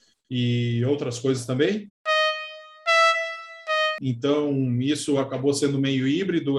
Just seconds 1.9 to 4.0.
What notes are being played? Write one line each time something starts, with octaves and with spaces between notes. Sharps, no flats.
D#5
E5
D#5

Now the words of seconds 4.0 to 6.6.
Então, isso acabou sendo meio híbrido.